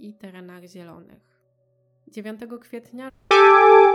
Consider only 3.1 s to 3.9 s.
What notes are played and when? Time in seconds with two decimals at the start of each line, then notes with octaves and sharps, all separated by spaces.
3.31 G4 A4 G#5 D6